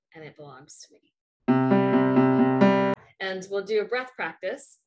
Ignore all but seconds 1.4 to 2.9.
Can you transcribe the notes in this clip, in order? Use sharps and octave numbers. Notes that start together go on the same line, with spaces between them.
C3
G3
C3
C3
C3
G3